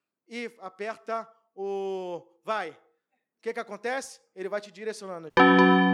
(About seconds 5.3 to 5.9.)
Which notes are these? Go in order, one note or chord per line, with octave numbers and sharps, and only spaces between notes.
F#3 C#4 F#4
F#4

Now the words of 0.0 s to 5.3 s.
e aperta o vai. O que que acontece? Ele vai te direcionando.